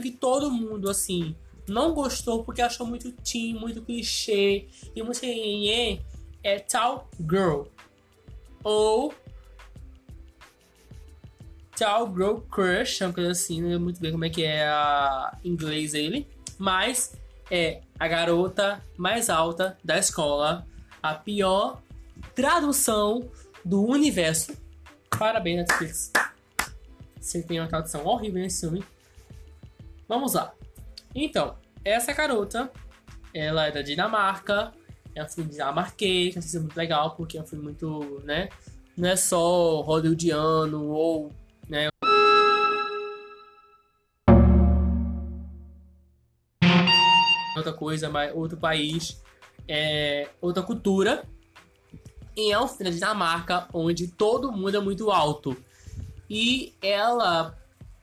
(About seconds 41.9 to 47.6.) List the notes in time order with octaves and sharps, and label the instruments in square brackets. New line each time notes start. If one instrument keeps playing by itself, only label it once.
[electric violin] G#4 E6
[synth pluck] D2 A#2 F#3 A#3
[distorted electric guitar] F3 F#3
A#5